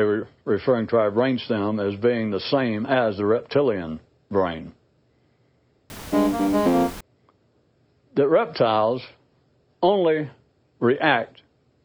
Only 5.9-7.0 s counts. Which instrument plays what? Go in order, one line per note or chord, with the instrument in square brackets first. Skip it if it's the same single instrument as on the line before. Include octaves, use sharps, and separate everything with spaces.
[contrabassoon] G2 [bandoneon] G#3
[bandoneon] A#3
[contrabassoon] G2
[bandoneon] G#3
[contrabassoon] F2
[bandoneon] A#3